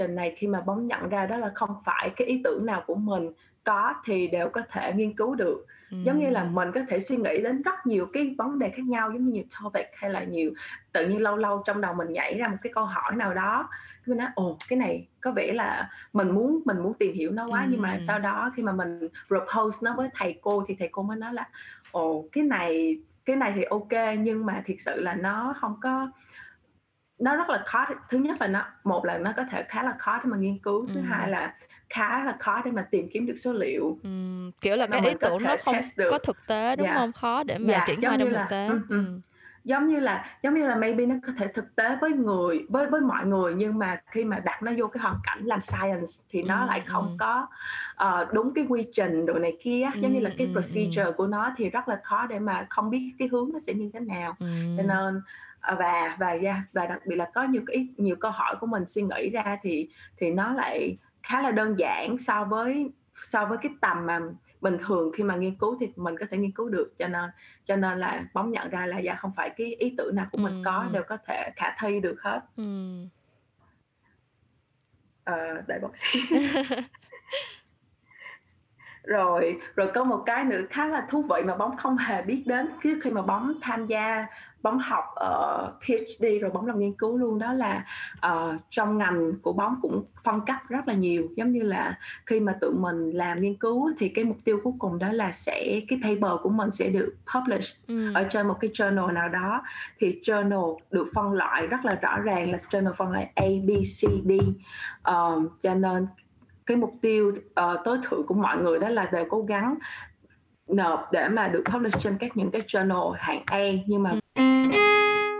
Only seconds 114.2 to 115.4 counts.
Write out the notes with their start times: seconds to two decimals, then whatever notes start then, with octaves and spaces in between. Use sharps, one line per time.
114.37 C4
114.73 G#4